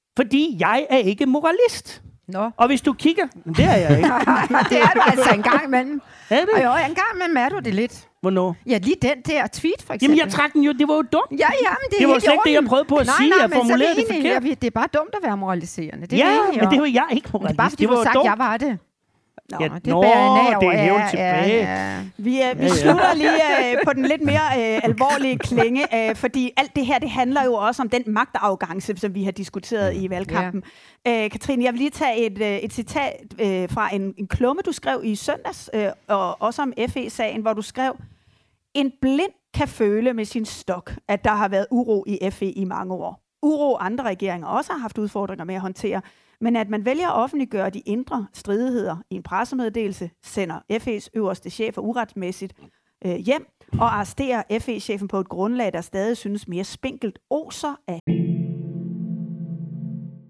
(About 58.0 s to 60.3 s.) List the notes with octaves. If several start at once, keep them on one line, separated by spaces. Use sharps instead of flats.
C#3 E3 F3 A3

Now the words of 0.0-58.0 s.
Fordi jeg er ikke moralist. Nå. Og hvis du kigger... Det er jeg ikke. det er du altså en gang imellem. Er det? Og jo, en gang imellem er du det lidt. Hvornår? Ja, lige den der tweet, for eksempel. Jamen, jeg trak den jo. Det var jo dumt. Ja, ja, men det, Det er var slet ikke det, jeg prøvede på at nej, sige. Nej, Jeg men er formulerede det enige. forkert. Vi- det er bare dumt at være moraliserende. Det er ja, enige men det var jeg ikke Men moralist. det er bare, fordi det du var har sagt, dumt. jeg var det. Nå, Ja, det nå, bærer jeg nag det over. er Ja, hævet ja, tilbage. ja. Vi, øh, vi Ja, ja. slutter lige øh, på den lidt mere øh, alvorlige klinge, øh, fordi alt det her, det handler jo også om den magtafgangse, som vi har diskuteret i valgkampen. Øh, Katrine, jeg vil lige tage et, øh, et citat øh, fra en, en klumme, du skrev i søndags, øh, og også om FE-sagen, hvor du skrev, en blind kan føle med sin stok, at der har været uro i FE i mange år. Uro andre regeringer også har haft udfordringer med at håndtere, men at man vælger at offentliggøre de indre stridigheder i en pressemeddelelse, sender FE's øverste chefer uretmæssigt øh, hjem og arresterer FE-chefen på et grundlag, der stadig synes mere spinkelt oser af